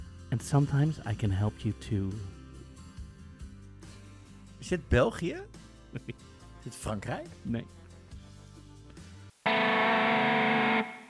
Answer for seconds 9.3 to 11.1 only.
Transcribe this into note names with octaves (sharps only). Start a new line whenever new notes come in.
A3 B3